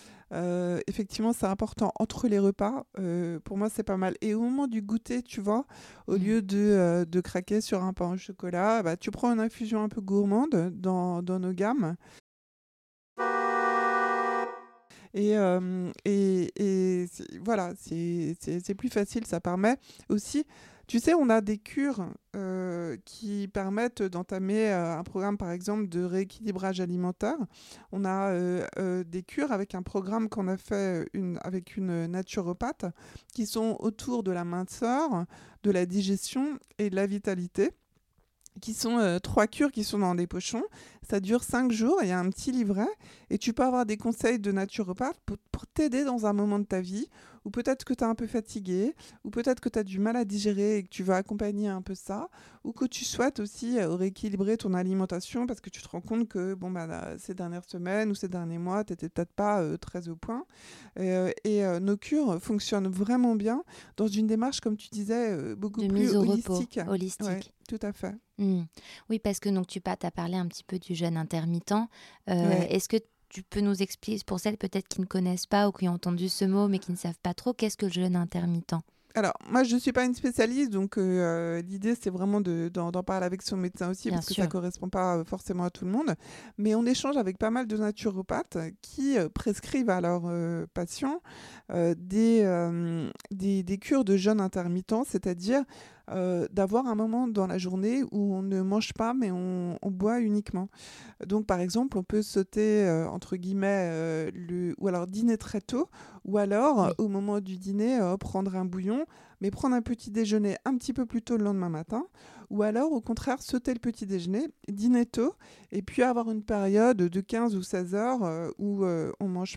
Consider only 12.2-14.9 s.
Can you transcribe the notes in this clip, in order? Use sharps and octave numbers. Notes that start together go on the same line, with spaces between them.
A#3 F#4 G4 B4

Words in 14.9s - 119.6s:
Et, et, et voilà, c'est plus facile. Ça permet aussi Tu sais, on a des cures euh, qui permettent d'entamer euh, un programme, par exemple, de rééquilibrage alimentaire. On a euh, des cures avec un programme qu'on a fait avec une naturopathe qui sont autour de la minceur, de la digestion et de la vitalité qui sont trois cures qui sont dans des pochons. Ça dure cinq jours, il y a un petit livret et tu peux avoir des conseils de naturopathe pour, pour t'aider dans un moment de ta vie ou peut-être que tu es un peu fatigué, ou peut-être que tu as du mal à digérer et que tu veux accompagner un peu ça, ou que tu souhaites aussi euh, rééquilibrer ton alimentation parce que tu te rends compte que bon, bah, ces dernières semaines ou ces derniers mois, tu n'étais peut-être pas euh, très au point. Euh, et nos cures fonctionnent vraiment bien dans une démarche, comme tu disais, beaucoup plus holistique. holistique. Tout à fait. Mmh. Oui, parce que donc tu as parlé un petit peu du jeûne intermittent. Est-ce que tu peux nous expliquer, pour celles peut-être qui ne connaissent pas ou qui ont entendu ce mot mais qui ne savent pas trop, qu'est-ce que le jeûne intermittent? Alors, moi, je ne suis pas une spécialiste, donc euh, l'idée, c'est vraiment d'en parler avec son médecin aussi, parce que ça ne correspond pas euh, forcément à tout le monde. Mais on échange avec pas mal de naturopathes qui euh, prescrivent à leurs patients des, des, des, cures de jeûne intermittent, c'est-à-dire euh, d'avoir un moment dans la journée où on ne mange pas mais on, boit uniquement. Donc par exemple, on peut sauter euh, entre guillemets euh, le ou alors dîner très tôt ou alors au moment du dîner prendre un bouillon mais prendre un petit déjeuner un petit peu plus tôt le lendemain matin, ou alors au contraire sauter le petit déjeuner, dîner tôt, et puis avoir une période de 15 ou 16 heures euh, où euh, on ne mange